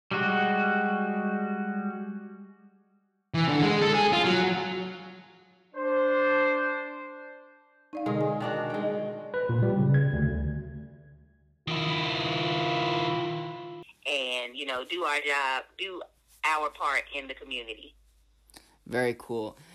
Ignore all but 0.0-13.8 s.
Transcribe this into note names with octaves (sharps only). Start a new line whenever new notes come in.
G3 G#3 F#4
E3
D3
G#3
A4
G#4
F4
F#3
D4 C5
D#4 D5 F5
B2 D3 G#3 A#4
G#5
D#3 D4 F#4
G#3 G5
B4
A#2
G3
C#3
G#6
D2
D#3 E4 F4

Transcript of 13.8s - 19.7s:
and you know do our job, do our part in the community. Very cool.